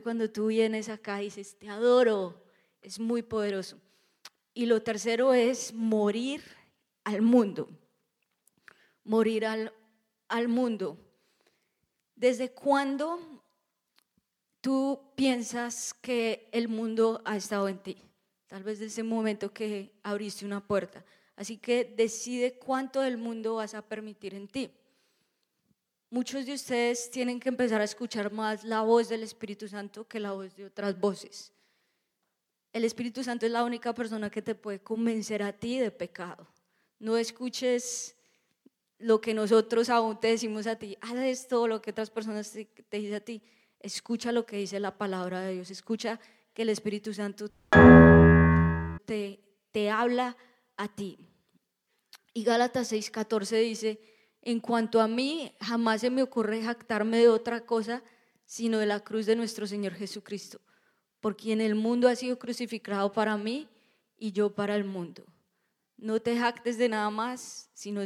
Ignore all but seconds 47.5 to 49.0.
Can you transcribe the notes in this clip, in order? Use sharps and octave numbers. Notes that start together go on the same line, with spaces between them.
E2 G#6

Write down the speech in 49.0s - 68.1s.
te te habla a ti. Y Gálatas 6:14 dice, en cuanto a mí, jamás se me ocurre jactarme de otra cosa sino de la cruz de nuestro Señor Jesucristo, por quien el mundo ha sido crucificado para mí y yo para el mundo. No te jactes de nada más, sino